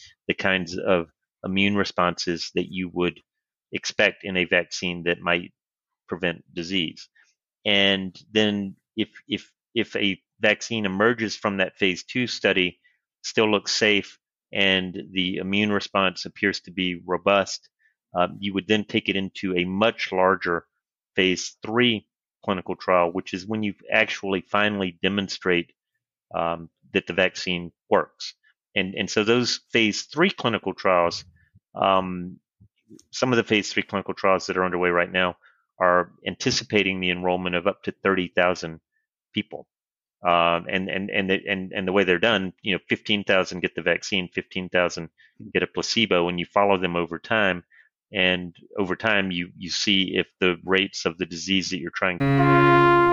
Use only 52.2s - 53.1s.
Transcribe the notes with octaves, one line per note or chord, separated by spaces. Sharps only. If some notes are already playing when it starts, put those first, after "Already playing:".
Already playing: C#3
F4